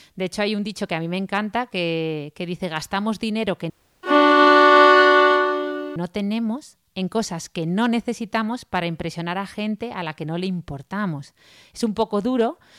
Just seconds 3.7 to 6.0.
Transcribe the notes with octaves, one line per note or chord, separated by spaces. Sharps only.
D4 F#4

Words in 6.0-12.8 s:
no tenemos en cosas que no necesitamos para impresionar a gente a la que no le importamos. Es un poco duro,